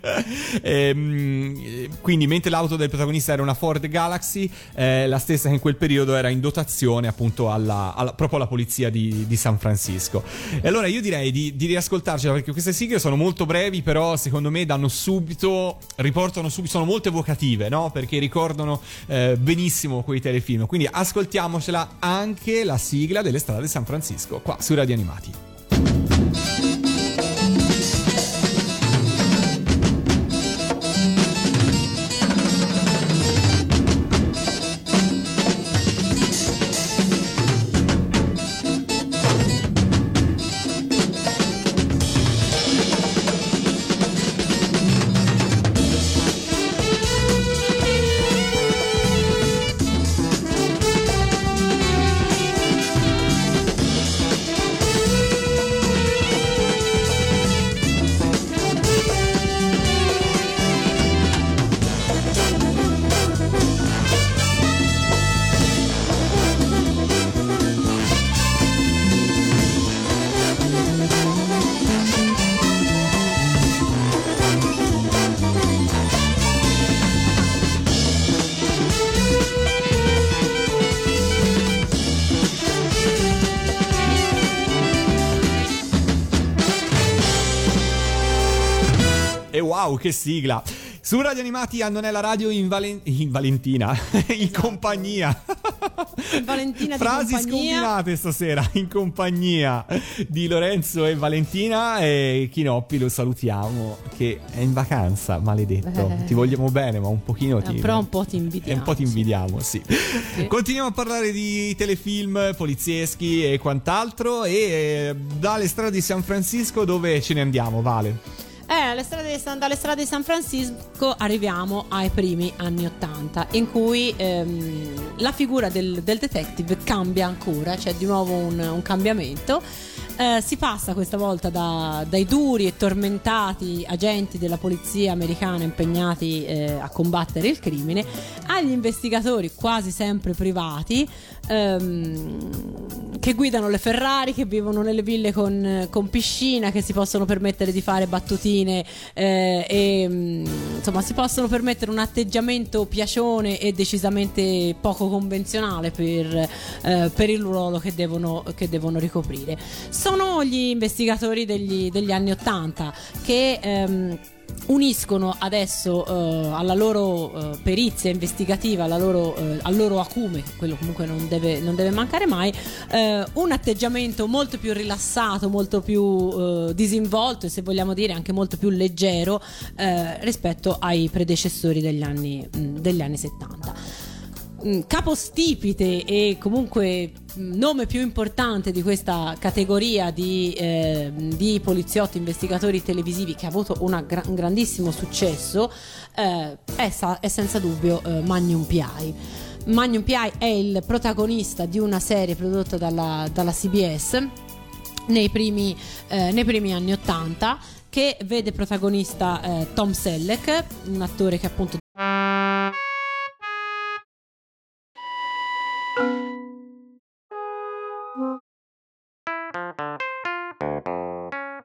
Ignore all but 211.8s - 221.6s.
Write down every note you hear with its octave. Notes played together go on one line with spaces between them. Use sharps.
G3
C#5
G#4
B5
B3 C#4 B4
G#4 B4 G#5 D#6
C4
E4
F3
D3
C5
F4
D2
F2
C#4